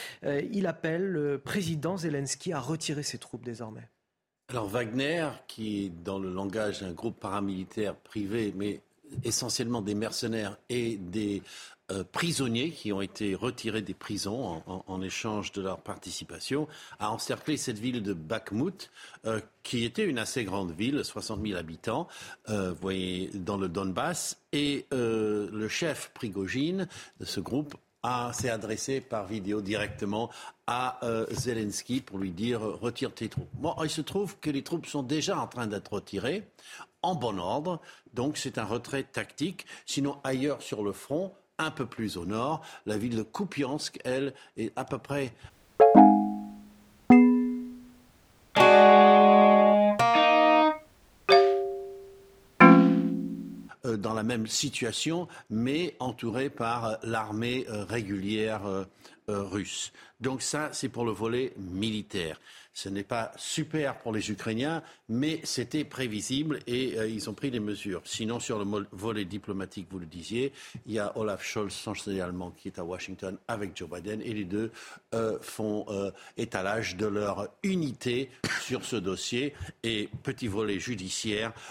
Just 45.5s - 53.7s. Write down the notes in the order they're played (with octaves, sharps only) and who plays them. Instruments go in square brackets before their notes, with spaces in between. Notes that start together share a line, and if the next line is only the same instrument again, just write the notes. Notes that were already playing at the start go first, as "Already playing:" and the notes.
[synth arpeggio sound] A4 C#5 F5 G#5
G#3 C4 D#4 F5 F#5 G#5
B3 G#4 B5 A6 C7 E7
[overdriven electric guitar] G#3 [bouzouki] D4 F#4
[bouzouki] A#3
[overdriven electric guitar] D#4
[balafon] G4 C#5 F5
F3 G#3 A3 C4 C#4 F4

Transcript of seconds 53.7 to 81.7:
euh, dans la même situation, mais entourée par euh, l'armée régulière russe. Donc ça, c'est pour le volet militaire. Ce n'est pas super pour les Ukrainiens, mais c'était prévisible et euh, ils ont pris des mesures. Sinon, sur le volet diplomatique, vous le disiez, il y a Olaf Scholz, chancelier allemand, qui est à Washington avec Joe Biden et les deux euh, font euh, étalage de leur unité sur ce dossier. Et petit volet judiciaire,